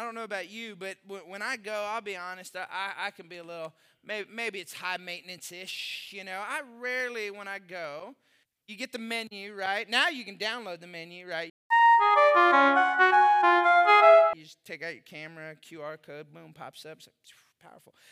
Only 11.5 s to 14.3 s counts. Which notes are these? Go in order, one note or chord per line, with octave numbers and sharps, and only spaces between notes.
A#5
G#4
D5
F4
C#4
F#5
F#4
G#5
F4
F5
G#4
E5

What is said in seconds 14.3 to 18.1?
You just take out your camera, QR code, boom, pops up. It's like, powerful.